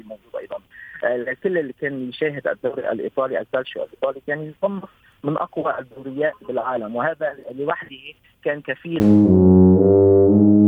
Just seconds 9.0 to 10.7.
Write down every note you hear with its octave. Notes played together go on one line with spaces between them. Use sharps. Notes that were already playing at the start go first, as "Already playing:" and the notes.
Already playing: G#2
F#2
G2
G#2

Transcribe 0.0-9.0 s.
موجود أيضا. آه، كل اللي كان يشاهد الدوري الإيطالي الكالشيو الإيطالي كان يصنف من أقوى الدوريات بالعالم وهذا لوحده كان كفيل